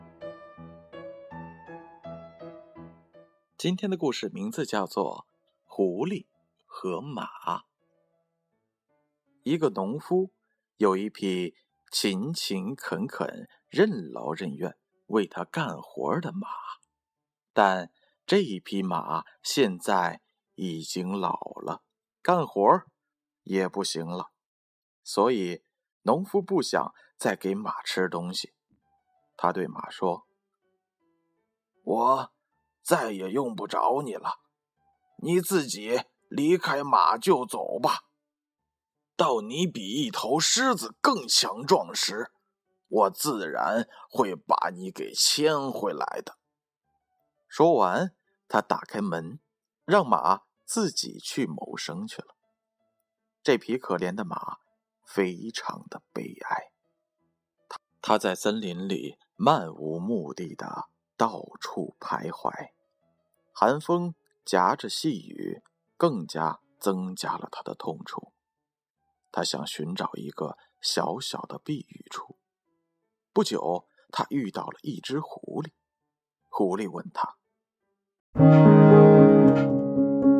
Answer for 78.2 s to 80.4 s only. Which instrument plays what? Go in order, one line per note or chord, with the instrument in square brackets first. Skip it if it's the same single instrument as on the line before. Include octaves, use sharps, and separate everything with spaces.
[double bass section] D#3 [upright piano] C#4
[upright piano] G#3
G#4
C#4
C#3
C#3
C#4
C#4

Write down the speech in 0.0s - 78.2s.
今天的故事名字叫做《狐狸和马》。一个农夫有一匹勤勤恳恳、任劳任怨为他干活的马，但这一匹马现在已经老了，干活也不行了，所以农夫不想再给马吃东西。他对马说：“我。”再也用不着你了，你自己离开马就走吧。到你比一头狮子更强壮时，我自然会把你给牵回来的。说完，他打开门，让马自己去谋生去了。这匹可怜的马非常的悲哀，他他在森林里漫无目的的到处徘徊。寒风夹着细雨，更加增加了他的痛楚。他想寻找一个小小的避雨处。不久，他遇到了一只狐狸。狐狸问他